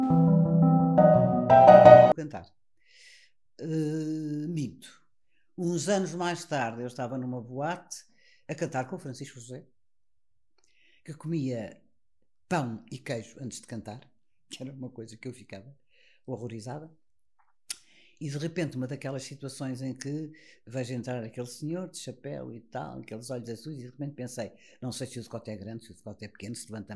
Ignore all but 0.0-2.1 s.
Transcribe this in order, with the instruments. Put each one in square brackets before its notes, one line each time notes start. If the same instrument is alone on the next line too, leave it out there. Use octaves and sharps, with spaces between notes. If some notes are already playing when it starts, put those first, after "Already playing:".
Already playing: [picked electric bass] C4
E3
G3
E3
C4
E3
[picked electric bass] F#3 [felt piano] D#5 F#5
[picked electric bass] B2
B3
[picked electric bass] B2 [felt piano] E5 G5
[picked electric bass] F#3 [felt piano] D#5 F#5
[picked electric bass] B2 [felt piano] D#5 F#5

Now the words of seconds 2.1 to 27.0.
cantar. Uh, minto. Uns anos mais tarde, eu estava numa boate a cantar com o Francisco José, que comia pão e queijo antes de cantar, que era uma coisa que eu ficava horrorizada. E de repente, uma daquelas situações em que vejo entrar aquele senhor de chapéu e tal, aqueles olhos azuis, e de repente pensei: não sei se o decote é grande, se o decote é pequeno, se levanta a